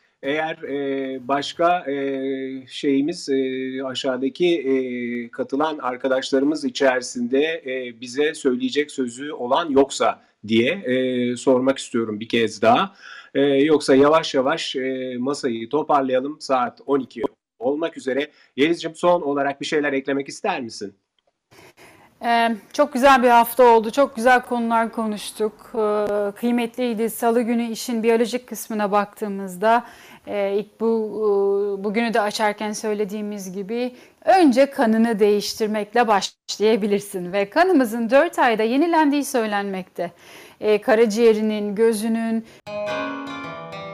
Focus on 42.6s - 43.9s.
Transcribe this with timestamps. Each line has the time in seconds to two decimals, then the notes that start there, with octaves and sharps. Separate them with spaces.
42.67 G#3
42.86 A#3 C#4 G#4 B4 C5 D5
43.27 F4 D5
43.44 E3
43.72 G3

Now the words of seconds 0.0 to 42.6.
Eğer e, başka e, şeyimiz e, aşağıdaki e, katılan arkadaşlarımız içerisinde e, bize söyleyecek sözü olan yoksa diye e, sormak istiyorum bir kez daha. E, yoksa yavaş yavaş e, masayı toparlayalım. Saat 12 olmak üzere. Yeliz'cim son olarak bir şeyler eklemek ister misin? Ee, çok güzel bir hafta oldu. Çok güzel konular konuştuk. Ee, kıymetliydi. Salı günü işin biyolojik kısmına baktığımızda e, ilk bu e, bugünü de açarken söylediğimiz gibi önce kanını değiştirmekle başlayabilirsin ve kanımızın 4 ayda yenilendiği söylenmekte. Ee, karaciğerinin, gözünün,